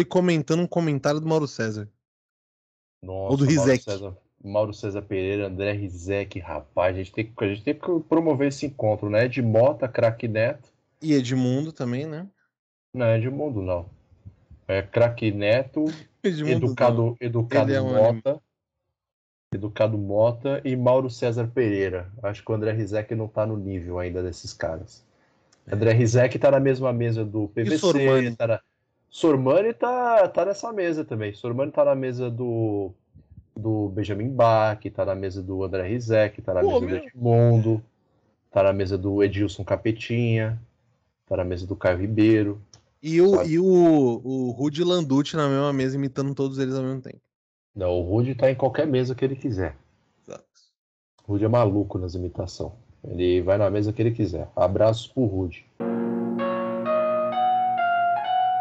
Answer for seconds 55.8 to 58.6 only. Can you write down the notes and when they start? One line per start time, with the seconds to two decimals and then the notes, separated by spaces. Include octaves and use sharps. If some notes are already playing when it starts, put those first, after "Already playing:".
Already playing: B1 A#2 F#3 C#4 A#4
56.39 C#5
56.86 D#5
57.32 F#5
57.78 F5
58.16 G#5
58.24 F#5